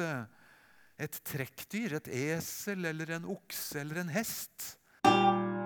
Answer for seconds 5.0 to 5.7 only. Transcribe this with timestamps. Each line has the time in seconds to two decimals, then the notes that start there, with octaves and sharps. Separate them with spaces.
5.04 A#2 G3 A#3 G4